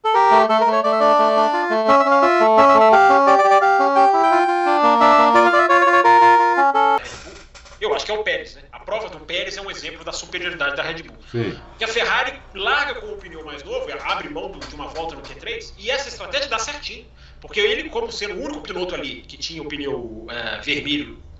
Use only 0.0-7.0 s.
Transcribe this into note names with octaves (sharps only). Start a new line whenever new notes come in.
A4
G4 A#4
A3
A3 A4
A#4
A3
C#5
A3 D5
E5
D4 D5
A3
D4
F4
A3
C#4 E5
E5
C#4
F5
F4 E5
A3
C#4 E5
E5
A3
E5
G4 F5
C#4
G4 D5
D5
G4
D5
G4 F5
C#4
G4 G5
E4
G5
F4
F4
D4
A#3
D4 E5
A#3
F4 D5
F5
F4 D5
E5
F4 C#5
C#5
F4
C#5
F4 A#4
F4
F4
C#4
C#4 A4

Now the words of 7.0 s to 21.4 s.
Red Bull eu acho que é o Pérez, né? A prova do Pérez é um exemplo da superioridade da Red Bull. Sim. Que a Ferrari larga com o pneu mais novo, abre mão de uma volta no Q3, e essa estratégia dá certinho. Porque ele, como sendo o único piloto ali que tinha o pneu é, vermelho